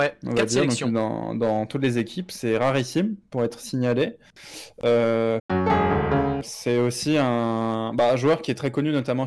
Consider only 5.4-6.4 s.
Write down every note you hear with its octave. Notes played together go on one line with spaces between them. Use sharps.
F#2 F#4
A4
E1 G#4
D2
C#3